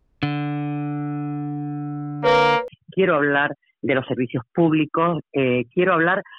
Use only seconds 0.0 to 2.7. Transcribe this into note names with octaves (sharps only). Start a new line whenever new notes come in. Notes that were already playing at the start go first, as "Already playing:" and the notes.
D3
A#3 B4 C#5